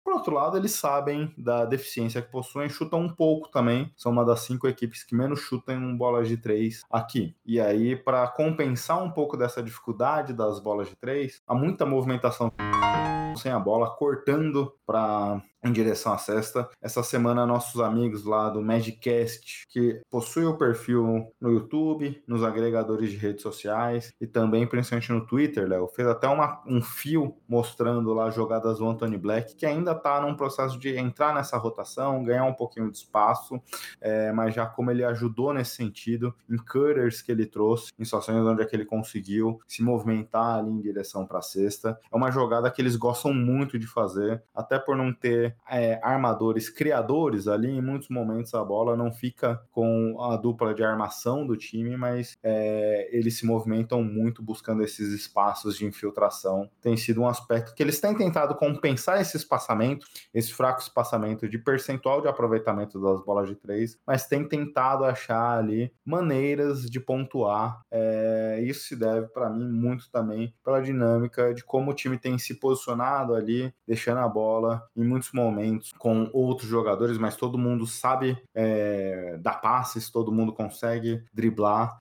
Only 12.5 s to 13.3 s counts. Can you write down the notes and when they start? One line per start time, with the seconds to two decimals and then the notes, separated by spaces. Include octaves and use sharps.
12.59 G#2
12.73 C#6
12.82 F5 A#5
12.94 D#3
13.05 G#5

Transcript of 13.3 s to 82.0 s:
sem a bola, cortando para em direção à cesta. Essa semana, nossos amigos lá do Magicast, que possui o perfil no YouTube, nos agregadores de redes sociais e também, principalmente no Twitter, Léo, fez até uma, um fio mostrando lá jogadas do Anthony Black, que ainda está num processo de entrar nessa rotação, ganhar um pouquinho de espaço, é, mas já como ele ajudou nesse sentido, em cutters que ele trouxe, em situações onde é que ele conseguiu se movimentar ali em direção para a cesta. É uma jogada que eles gostam muito de fazer, até por não ter é, armadores criadores ali, em muitos momentos a bola não fica com a dupla de armação do time, mas é, eles se movimentam muito buscando esses espaços de infiltração. Tem sido um aspecto que eles têm tentado compensar esse espaçamento, esse fraco espaçamento de percentual de aproveitamento das bolas de três, mas tem tentado achar ali maneiras de pontuar. É, isso se deve, para mim, muito também pela dinâmica de como o time tem se posicionado ali, deixando a bola em muitos momentos momentos com outros jogadores, mas todo mundo sabe é, dar passes, todo mundo consegue driblar.